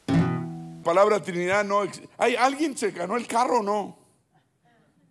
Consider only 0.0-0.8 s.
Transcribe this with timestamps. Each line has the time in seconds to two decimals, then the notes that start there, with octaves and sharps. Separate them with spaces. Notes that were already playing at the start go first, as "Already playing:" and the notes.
0.08 C3
0.14 E3
0.19 B2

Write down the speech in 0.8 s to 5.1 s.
palabra Trinidad no. ¿Hay alguien se ganó el carro o no?